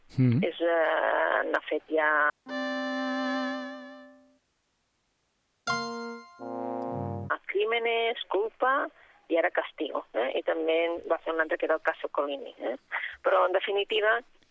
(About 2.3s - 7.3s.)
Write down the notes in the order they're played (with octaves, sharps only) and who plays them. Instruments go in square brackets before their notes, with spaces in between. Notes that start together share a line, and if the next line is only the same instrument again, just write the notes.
[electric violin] C4 D5
[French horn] A#3 [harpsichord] F5 C6
[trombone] A#2 [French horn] C4
[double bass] G2 C#3